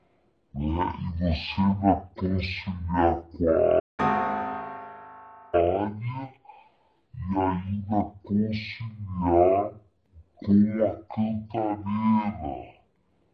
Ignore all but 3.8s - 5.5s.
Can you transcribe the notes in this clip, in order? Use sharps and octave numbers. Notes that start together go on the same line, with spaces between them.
G#1 D#2 G#3 C4 F#4 D#6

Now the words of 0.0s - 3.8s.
né, e você ainda conciliar com a